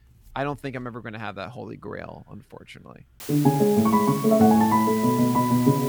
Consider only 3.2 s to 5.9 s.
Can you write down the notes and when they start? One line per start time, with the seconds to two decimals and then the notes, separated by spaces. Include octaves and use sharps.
3.29 D3
3.45 C#3 G#5
3.60 G#3
3.76 A2
3.85 C#6
3.92 G#3 B5
4.07 C#3 C#6
4.24 A3
4.31 E5
4.40 A2 F#5
4.51 A2 G#5
4.61 A5
4.71 A2 B5
4.87 A3
5.03 B2
5.18 B2
5.35 B2 B5
5.50 B2
5.66 C#3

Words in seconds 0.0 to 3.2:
I don't think I'm ever going to have that holy grail, unfortunately,